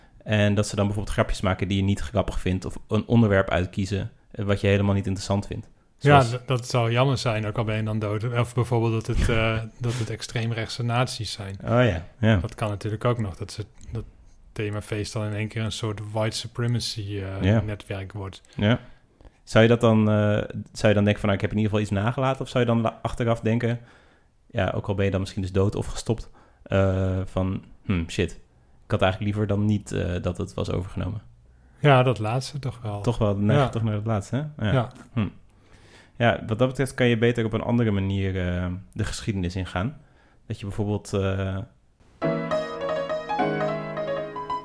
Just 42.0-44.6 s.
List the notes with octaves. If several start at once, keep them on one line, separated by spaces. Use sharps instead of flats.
E3 A#3 C#4 E4 E5
D#5
C#5
D#5
C#5
D#5
G#5
D#3 G#3 C#4 E4 F#5
D#5
E5
D#5
C#5
D#5
B5
B5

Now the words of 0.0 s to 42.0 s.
En dat ze dan bijvoorbeeld grapjes maken die je niet grappig vindt, of een onderwerp uitkiezen wat je helemaal niet interessant vindt. Ja, Zoals- dat zou jammer zijn, ook al ben je dan dood. Of bijvoorbeeld dat het, eh dat het extreemrechtse nazi's zijn. oh ja, ja. Dat kan natuurlijk ook nog. Dat, ze, dat themafeest dan in één keer een soort white supremacy eh, Ja. netwerk wordt. ja. Zou je dat dan, eh, zou je dan denken van, nou, ik heb in ieder geval iets nagelaten? Of zou je dan achteraf denken, ja, ook al ben je dan misschien dus dood of gestopt, van, hm, shit, ik had eigenlijk liever dan niet dat het was overgenomen. Ja, dat laatste toch wel. Toch wel, neig Ja. toch naar het laatste, hè? Ja. Ja, wat dat betreft kan je beter op een andere manier eh, de geschiedenis ingaan. Dat je bijvoorbeeld eh,